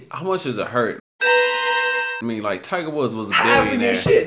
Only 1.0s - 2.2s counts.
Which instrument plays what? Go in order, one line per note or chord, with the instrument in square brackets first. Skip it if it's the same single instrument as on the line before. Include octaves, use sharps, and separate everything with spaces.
[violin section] B4 A#5 C6 [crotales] G6 E7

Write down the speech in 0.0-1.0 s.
mean, how much does it hurt?